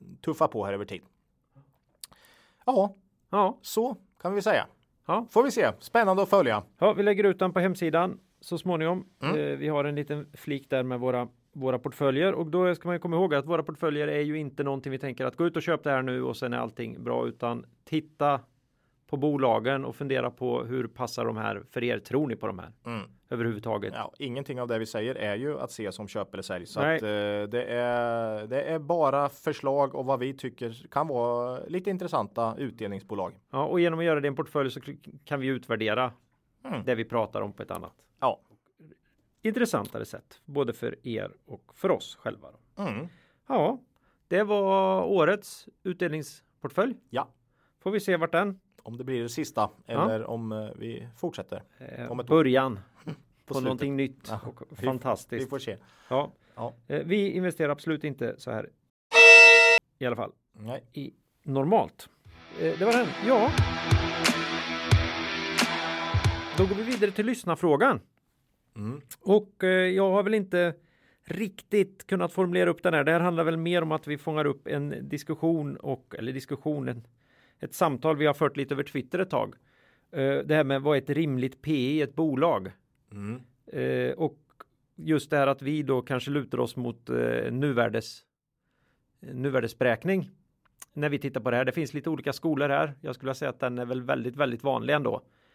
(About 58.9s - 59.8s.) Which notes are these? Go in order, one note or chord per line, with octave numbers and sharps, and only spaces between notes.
A#4 E5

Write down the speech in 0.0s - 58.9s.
tuffa på här över tid. Ja, Ja, så kan vi säga. ja. Får vi se. Spännande att följa. ja, vi lägger ut den på hemsidan så småningom. Mm. Eh, vi har en liten flik där med våra våra portföljer och då ska man komma ihåg att våra portföljer är ju inte någonting vi tänker att gå ut och köpa det här nu och sen är allting bra utan titta på bolagen och fundera på hur passar de här för er? Tror ni på de här Mm. överhuvudtaget? Ja, ingenting av det vi säger är ju att se som köp eller sälj. Så att, eh, det, är, det är bara förslag och vad vi tycker kan vara lite intressanta utdelningsbolag. Ja, och genom att göra det i en portfölj så kan vi utvärdera Mm. det vi pratar om på ett annat Ja. Intressantare sätt, både för er och för oss själva. Mm. Ja, det var årets utdelningsportfölj. Ja. Får vi se vart den Om det blir det sista eller om eh, vi fortsätter. eh, Om ett början på, slutet. någonting nytt Ja, och Vi fantastiskt. får se. Ja. Ja. Eh, vi investerar absolut inte så här